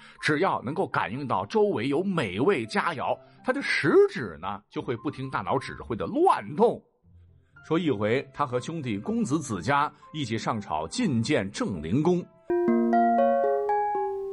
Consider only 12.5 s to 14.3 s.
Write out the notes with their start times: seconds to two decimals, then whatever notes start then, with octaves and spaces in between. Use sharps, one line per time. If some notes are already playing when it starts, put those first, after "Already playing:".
Already playing: F4
12.68 A#3
12.93 F5
13.18 C#5
13.44 G#4
13.69 G#5
13.95 G4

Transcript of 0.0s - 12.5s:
只要能够感应到周围有美味佳肴，他的食指呢就会不听大脑指挥的乱动。说一回，他和兄弟公子子家一起上朝觐见郑灵公，